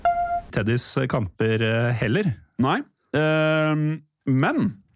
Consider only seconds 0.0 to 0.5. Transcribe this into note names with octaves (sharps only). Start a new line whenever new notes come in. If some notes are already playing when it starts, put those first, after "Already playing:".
F5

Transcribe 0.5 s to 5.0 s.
Teddys kamper heller. Nei. Men